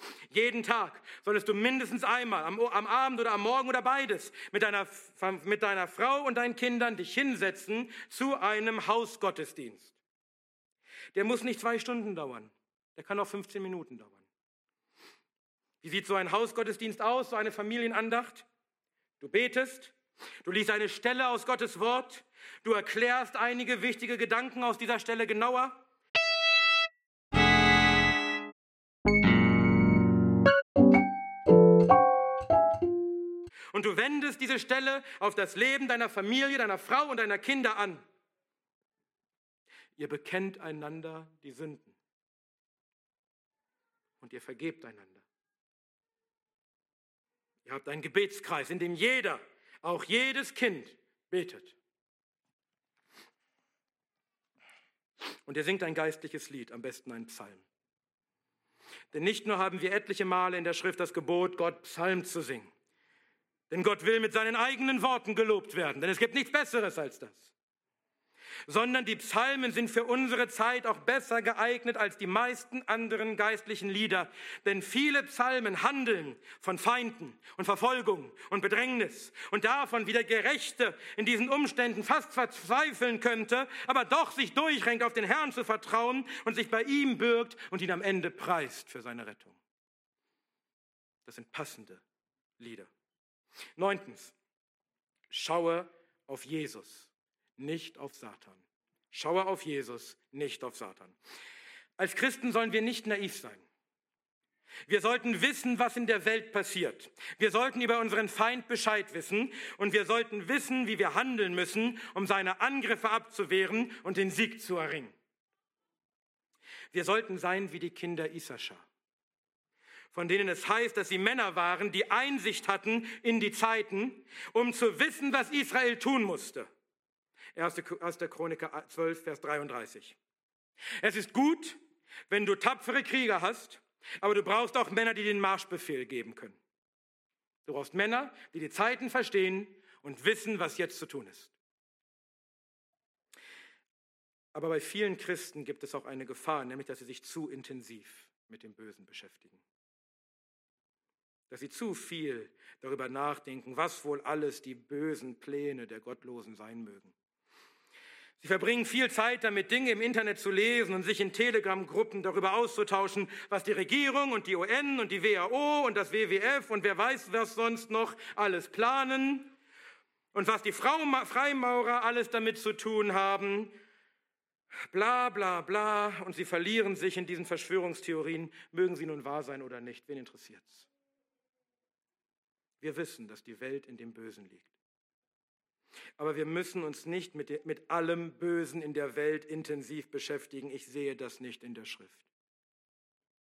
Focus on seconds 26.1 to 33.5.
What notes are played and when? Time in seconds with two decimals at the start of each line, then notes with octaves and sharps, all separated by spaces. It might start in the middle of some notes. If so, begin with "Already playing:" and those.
26.16 E5
27.34 F1 G#3 A3 D4 G#4 E5 F#5 B6
29.05 G#1 G#3 C#7
29.24 F#2 A#2
30.46 C#5 F6 F#6
30.76 G3 B3 C#4 C#5
30.94 G5 C#7
31.46 F3 A4 B4 D5
31.89 C5 F#5 G5 C#6
32.50 E5 G#5
32.82 F4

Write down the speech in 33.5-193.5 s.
und du wendest diese Stelle auf das Leben deiner Familie, deiner Frau und deiner Kinder an. Ihr bekennt einander die Sünden. Und ihr vergebt einander. Ihr habt einen Gebetskreis, in dem jeder, auch jedes Kind, betet. Und ihr singt ein geistliches Lied, am besten ein Psalm. Denn nicht nur haben wir etliche Male in der Schrift das Gebot, Gott Psalm zu singen. Denn Gott will mit seinen eigenen Worten gelobt werden, denn es gibt nichts Besseres als das. Sondern die Psalmen sind für unsere Zeit auch besser geeignet als die meisten anderen geistlichen Lieder, denn viele Psalmen handeln von Feinden und Verfolgung und Bedrängnis und davon, wie der Gerechte in diesen Umständen fast verzweifeln könnte, aber doch sich durchrenkt, auf den Herrn zu vertrauen und sich bei ihm bürgt und ihn am Ende preist für seine Rettung. Das sind passende Lieder. Neuntens, schaue auf Jesus, nicht auf Satan. Schaue auf Jesus, nicht auf Satan. Als Christen sollen wir nicht naiv sein. Wir sollten wissen, was in der Welt passiert. Wir sollten über unseren Feind Bescheid wissen und wir sollten wissen, wie wir handeln müssen, um seine Angriffe abzuwehren und den Sieg zu erringen. Wir sollten sein wie die Kinder Issachar von denen es heißt, dass sie Männer waren, die Einsicht hatten in die Zeiten, um zu wissen, was Israel tun musste. 1. Chroniker 12, Vers 33. Es ist gut, wenn du tapfere Krieger hast, aber du brauchst auch Männer, die den Marschbefehl geben können. Du brauchst Männer, die die Zeiten verstehen und wissen, was jetzt zu tun ist. Aber bei vielen Christen gibt es auch eine Gefahr, nämlich dass sie sich zu intensiv mit dem Bösen beschäftigen dass sie zu viel darüber nachdenken, was wohl alles die bösen Pläne der Gottlosen sein mögen. Sie verbringen viel Zeit damit, Dinge im Internet zu lesen und sich in Telegram-Gruppen darüber auszutauschen, was die Regierung und die UN und die WHO und das WWF und wer weiß was sonst noch alles planen und was die Freimaurer alles damit zu tun haben. Bla bla bla und sie verlieren sich in diesen Verschwörungstheorien, mögen sie nun wahr sein oder nicht, wen interessiert's? Wir wissen, dass die Welt in dem Bösen liegt. Aber wir müssen uns nicht mit, mit allem Bösen in der Welt intensiv beschäftigen. Ich sehe das nicht in der Schrift.